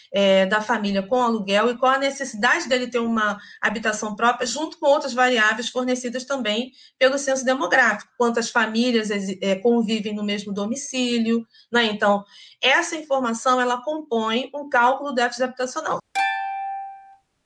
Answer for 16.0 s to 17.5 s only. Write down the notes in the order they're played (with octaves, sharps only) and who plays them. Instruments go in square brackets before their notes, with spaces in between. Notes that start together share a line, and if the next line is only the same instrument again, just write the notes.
[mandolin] G5 A5